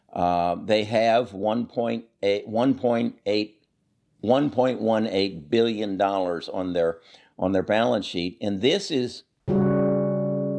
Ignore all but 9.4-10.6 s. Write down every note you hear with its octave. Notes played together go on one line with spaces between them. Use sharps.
C#3 G3 F#4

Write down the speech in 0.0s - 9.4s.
Uh, they have 1.8, 1.8 1.18 billion dollars on their on their balance sheet, and this is